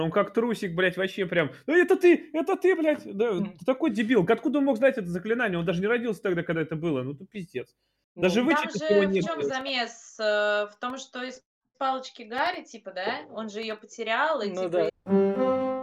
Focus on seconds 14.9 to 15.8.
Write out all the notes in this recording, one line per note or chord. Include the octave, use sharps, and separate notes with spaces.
G3
C4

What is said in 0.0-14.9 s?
Он как трусик, блядь, вообще прям. Ну это ты, это ты, блядь. Да, ты такой дебил. Откуда он мог знать это заклинание? Он даже не родился тогда, когда это было. Ну, это пиздец. Ну, Даже Там вычитать же в не чем замес? Э, В том, что из палочки Гарри, типа, да, он же ее потерял, и Ну типа да.